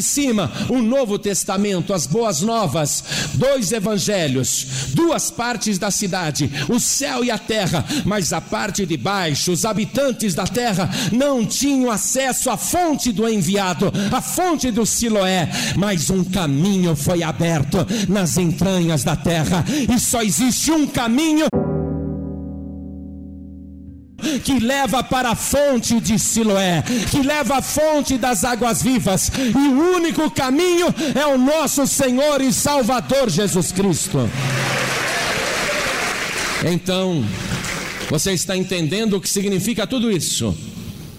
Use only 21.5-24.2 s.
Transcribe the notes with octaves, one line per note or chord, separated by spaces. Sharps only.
D#2 G3 B3 C#4